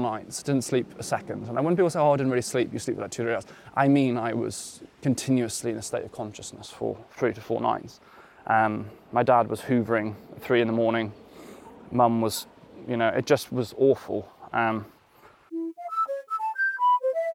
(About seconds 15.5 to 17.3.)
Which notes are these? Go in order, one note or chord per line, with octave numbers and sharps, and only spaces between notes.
E4
F5
E6
C#5
E6
A5
G6
B5
C5
E5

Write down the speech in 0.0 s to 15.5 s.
nights. Didn't sleep a second. And when people say, "Oh, I didn't really sleep," you sleep for like two or three hours. I mean, I was continuously in a state of consciousness for three to four nights. Um, my dad was hoovering at three in the morning. Mum was, you know, it just was awful. Um,